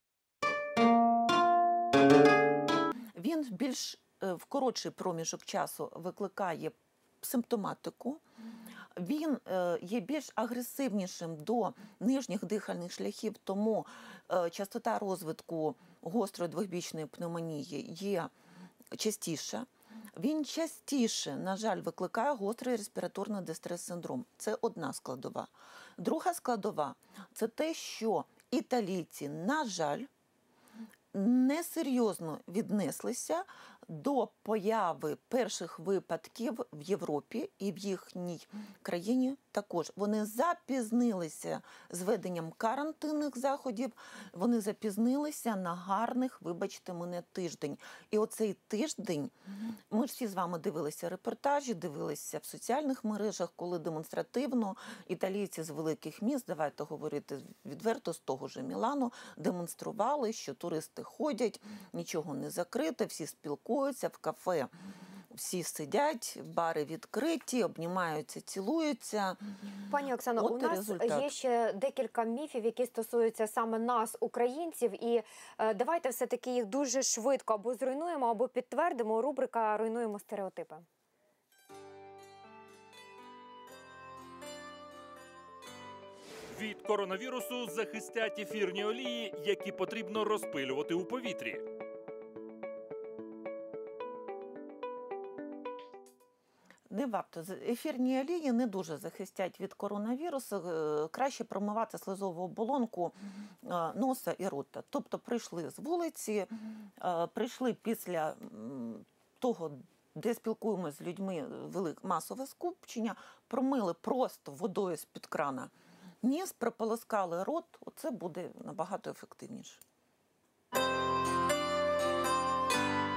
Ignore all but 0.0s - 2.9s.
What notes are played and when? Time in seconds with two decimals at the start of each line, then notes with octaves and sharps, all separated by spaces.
0.42 D5
0.77 A#3
1.29 F4
1.93 C#3
2.10 D3
2.25 G#4
2.68 E4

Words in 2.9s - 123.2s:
він більш е, в коротший проміжок часу викликає симптоматику. Він е, є більш агресивнішим до нижніх дихальних шляхів, тому частота розвитку гострої двохбічної пневмонії є частіша. Він частіше, на жаль, викликає гострий респіраторний дистрес-синдром. Це одна складова. Друга складова це те, що італійці, на жаль, несерйозно віднеслися до появи перших випадків в Європі і в їхній країні також. Вони запізнилися з веденням карантинних заходів, вони запізнилися на гарних, вибачте мене, тиждень. І оцей тиждень, ми ж всі з вами дивилися репортажі, дивилися в соціальних мережах, коли демонстративно італійці з великих міст, давайте говорити відверто, з того ж Мілану, демонстрували, що туристи ходять, нічого не закрите, всі спілкуються в кафе. Всі сидять, бари відкриті, обнімаються, цілуються. Пані Оксано, От у нас результат. є ще декілька міфів, які стосуються саме нас, українців. І е, давайте все-таки їх дуже швидко або зруйнуємо, або підтвердимо. Рубрика Руйнуємо стереотипи. Від коронавірусу захистять ефірні олії, які потрібно розпилювати у повітрі. Не варто. З- Ефірні олії не дуже захистять від коронавірусу. Е, Краще промивати слизову оболонку е, носа і рота. Тобто прийшли з вулиці, е, прийшли після того, де спілкуємося з людьми, велике масове скупчення, промили просто водою з-під крана ніс, прополоскали рот. Оце буде набагато ефективніше.